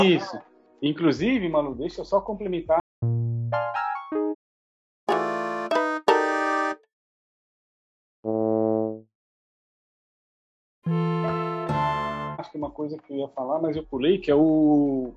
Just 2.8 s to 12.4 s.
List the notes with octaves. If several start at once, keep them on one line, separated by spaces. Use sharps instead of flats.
A#2
D5 F5 G#5 A5 C6 F6
G5 G#5 A#5 E6 F6 G#6
C#6
D#4 G#4
E3 A3 F4 F#4 G#4 D5
D#4 B4 E5
D#4 F#4 G4 A4 A#4 D5
A2
E3 F4 A4
E5 E6
D2 A3 D4 A5 C6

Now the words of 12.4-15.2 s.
acho que uma coisa que eu ia falar, mas eu pulei, que é o,